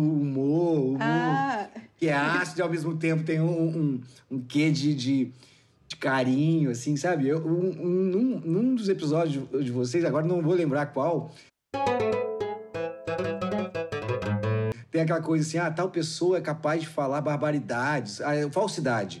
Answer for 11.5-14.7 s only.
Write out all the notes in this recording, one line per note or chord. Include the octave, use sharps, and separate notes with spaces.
C#4
B3
A3
B3
G#3
E3
E3
F#3
E3
F#3
G#3
F#3
E3
D3
A2
B2
F#2
G#2
A2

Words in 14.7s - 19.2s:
tem aquela coisa assim, ah, tal pessoa é capaz de falar barbaridades, ah, falsidade.